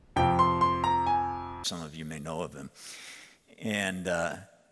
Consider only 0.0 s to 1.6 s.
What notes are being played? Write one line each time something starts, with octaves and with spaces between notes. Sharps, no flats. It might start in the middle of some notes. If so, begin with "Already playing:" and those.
F2 C3 F3 G5
C6
C6
A#5
G#5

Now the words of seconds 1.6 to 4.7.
Some of you may know of him. And uh,